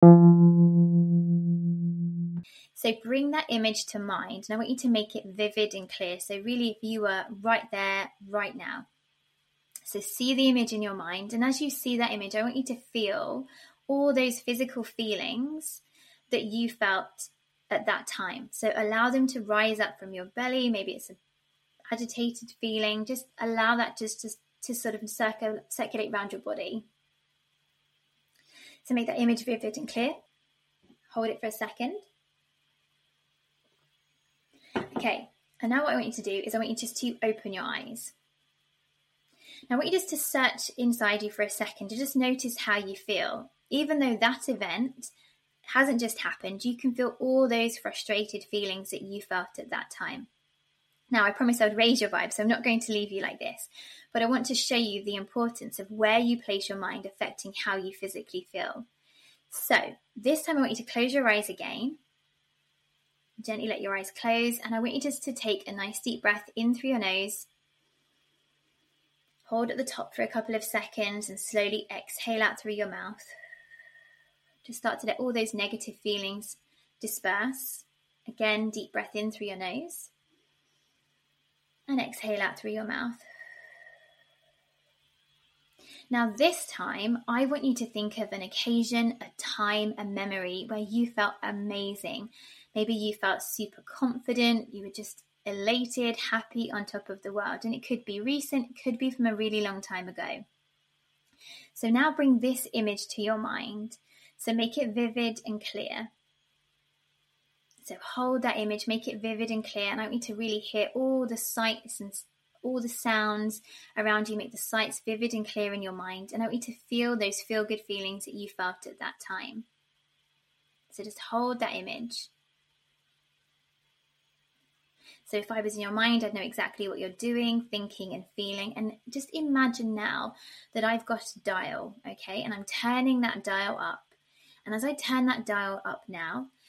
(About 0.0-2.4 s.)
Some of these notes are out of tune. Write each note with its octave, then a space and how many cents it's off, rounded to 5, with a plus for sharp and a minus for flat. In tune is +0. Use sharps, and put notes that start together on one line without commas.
F3 -35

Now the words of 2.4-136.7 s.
So bring that image to mind, and I want you to make it vivid and clear. So, really, if you were right there, right now. So, see the image in your mind, and as you see that image, I want you to feel all those physical feelings that you felt at that time. So, allow them to rise up from your belly. Maybe it's an agitated feeling. Just allow that just to, to sort of circle, circulate around your body. So, make that image vivid and clear. Hold it for a second. Okay, and now what I want you to do is I want you just to open your eyes. Now I want you just to search inside you for a second to just notice how you feel. Even though that event hasn't just happened, you can feel all those frustrated feelings that you felt at that time. Now, I promise I would raise your vibe, so I'm not going to leave you like this, but I want to show you the importance of where you place your mind affecting how you physically feel. So, this time I want you to close your eyes again Gently let your eyes close, and I want you just to take a nice deep breath in through your nose. Hold at the top for a couple of seconds and slowly exhale out through your mouth. Just start to let all those negative feelings disperse. Again, deep breath in through your nose and exhale out through your mouth. Now, this time, I want you to think of an occasion, a time, a memory where you felt amazing. Maybe you felt super confident, you were just elated, happy, on top of the world. And it could be recent, it could be from a really long time ago. So now bring this image to your mind. So make it vivid and clear. So hold that image, make it vivid and clear, and I want you to really hear all the sights and all the sounds around you, make the sights vivid and clear in your mind. And I want you to feel those feel good feelings that you felt at that time. So just hold that image. So if I was in your mind, I'd know exactly what you're doing, thinking, and feeling. And just imagine now that I've got a dial, okay, and I'm turning that dial up. And as I turn that dial up now,